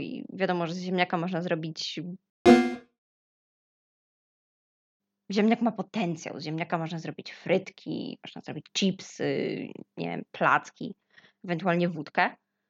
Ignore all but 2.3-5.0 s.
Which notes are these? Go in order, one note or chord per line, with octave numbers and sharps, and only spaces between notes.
A#3 B3 F4